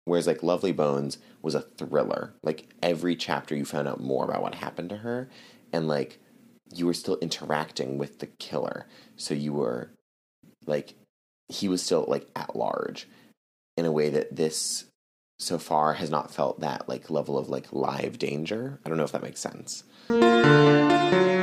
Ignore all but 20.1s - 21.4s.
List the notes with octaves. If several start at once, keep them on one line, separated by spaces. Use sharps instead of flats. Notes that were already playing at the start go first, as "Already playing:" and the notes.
Already playing: A#3
F4
D3
D4
F4
F#3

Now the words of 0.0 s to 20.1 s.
Whereas like Lovely Bones was a thriller. Like every chapter you found out more about what happened to her and like you were still interacting with the killer. So you were like he was still like at large in a way that this so far has not felt that like level of like live danger. I don't know if that makes sense.